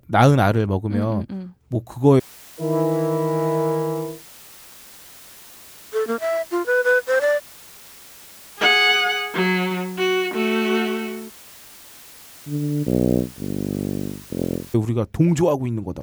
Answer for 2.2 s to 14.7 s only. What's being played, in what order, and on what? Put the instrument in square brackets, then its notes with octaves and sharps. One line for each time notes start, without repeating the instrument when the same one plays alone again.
[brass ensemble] D#3 E3 E4 A#4
[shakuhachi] A4
A#3
E5
F4
B4
B4
C5
D5
[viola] G#4 F#5
F#3
F#4
A3 F#4
[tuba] D3
B1
G1
F1